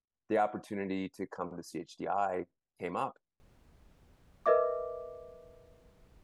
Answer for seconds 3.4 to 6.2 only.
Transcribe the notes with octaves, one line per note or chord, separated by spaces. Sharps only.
A#4 B4 D#5 E5 D6